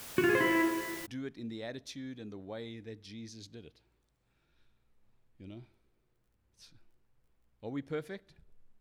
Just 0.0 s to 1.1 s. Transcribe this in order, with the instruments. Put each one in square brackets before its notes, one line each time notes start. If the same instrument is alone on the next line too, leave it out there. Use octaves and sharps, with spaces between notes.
[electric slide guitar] F#4
F4
G#4
C5
E4